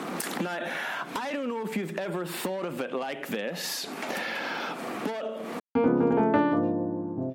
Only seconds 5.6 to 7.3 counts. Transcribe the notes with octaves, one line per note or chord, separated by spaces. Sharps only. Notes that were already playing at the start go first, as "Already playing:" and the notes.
A#3
C#3 F3 G#3 B3
A#3
A#3
A3
D4
G#2 F3 A#3 D4
C3